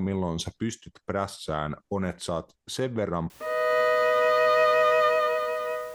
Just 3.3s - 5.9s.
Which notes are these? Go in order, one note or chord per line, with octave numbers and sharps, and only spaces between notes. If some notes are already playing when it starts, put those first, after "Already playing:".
B4 D#5